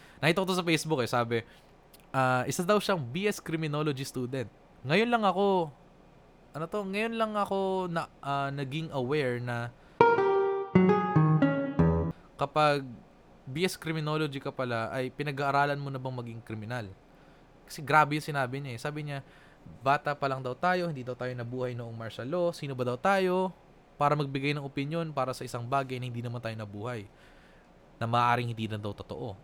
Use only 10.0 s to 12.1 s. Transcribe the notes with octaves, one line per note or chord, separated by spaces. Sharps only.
A#4
G4
F#3
G#4
D#3
C#4
E2